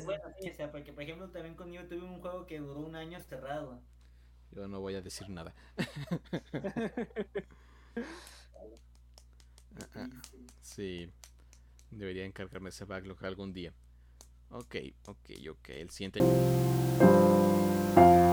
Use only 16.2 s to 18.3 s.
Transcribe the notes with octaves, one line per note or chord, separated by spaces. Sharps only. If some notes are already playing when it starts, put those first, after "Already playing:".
Already playing: C2 C3 F3 C5
G2 F3 C5
F2 F3 F5